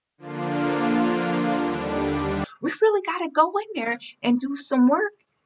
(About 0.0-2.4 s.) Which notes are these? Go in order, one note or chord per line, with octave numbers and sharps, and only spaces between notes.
D3 F3 A#3 D4 F4
D#2 D3 G3 D4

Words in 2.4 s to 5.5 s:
We really got to go in there and do some work